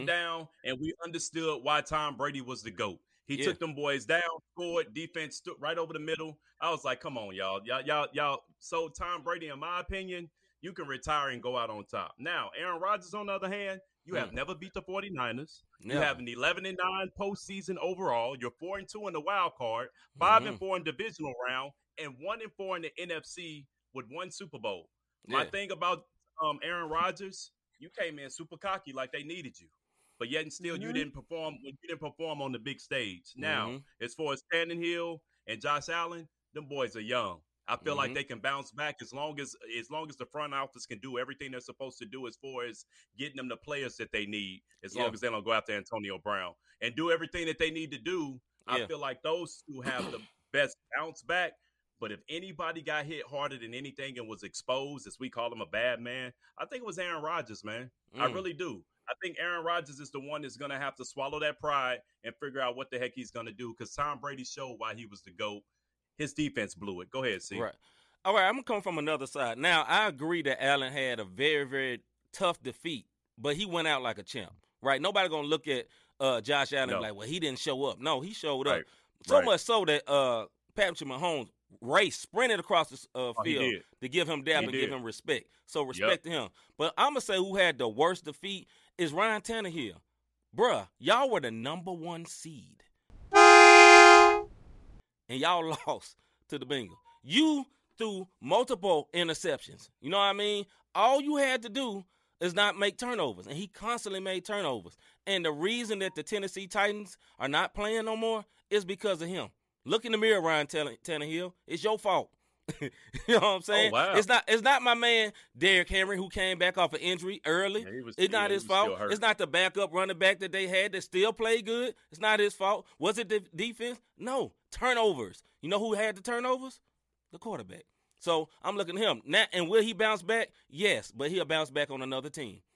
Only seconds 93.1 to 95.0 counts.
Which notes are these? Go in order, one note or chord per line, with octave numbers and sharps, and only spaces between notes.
F4 G#4 G5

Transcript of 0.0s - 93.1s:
it down, and we understood why Tom Brady was the GOAT. He Yeah. took them boys down, scored, defense stood right over the middle. I was like, come on, y'all. Y'all, y'all, y'all. So Tom Brady, in my opinion, you can retire and go out on top. Now, Aaron Rodgers, on the other hand, you have Mm. never beat the 49ers. You have an 11 and 9 postseason overall. You're 4 and 2 in the wild card, 5 Mhm. and 4 in divisional round, and 1 and 4 in the NFC with one Super Bowl. My thing about um, Aaron Rodgers, you came in super cocky like they needed you. But yet and still you Mhm. didn't perform when you didn't perform on the big stage. Now, Mhm. as far as Hill and Josh Allen, them boys are young. I feel like Mhm. they can bounce back as long as as long as the front office can do everything they're supposed to do as far as getting them the players that they need, as Yeah. long as they don't go after Antonio Brown and do everything that they need to do. I feel like those two have the best bounce back. But if anybody got hit harder than anything and was exposed, as we call him a bad man, I think it was Aaron Rodgers, man. I Mm. really do. I think Aaron Rodgers is the one that's going to have to swallow that pride and figure out what the heck he's going to do because Tom Brady showed why he was the GOAT. His defense blew it. Go ahead, see. Right. All right, I'm gonna come from another side. Now, I agree that Allen had a very, very tough defeat, but he went out like a champ. Right? Nobody gonna look at uh, Josh Allen No. like, well, he didn't show up. No, he showed up. Right. So Right. much so that uh, Patrick Mahomes raced, sprinted across the uh, Oh, field did. to give him dap He and give him respect. So respect to him. But I'm gonna say who had the worst defeat is Ryan Tannehill. Bruh, y'all were the number one seed,